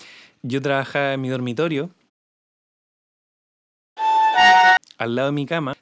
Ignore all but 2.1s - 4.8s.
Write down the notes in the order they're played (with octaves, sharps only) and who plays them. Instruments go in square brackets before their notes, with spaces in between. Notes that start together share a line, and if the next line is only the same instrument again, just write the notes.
[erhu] A5
[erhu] F#5 [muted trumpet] A#5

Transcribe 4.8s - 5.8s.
al lado de mi cama.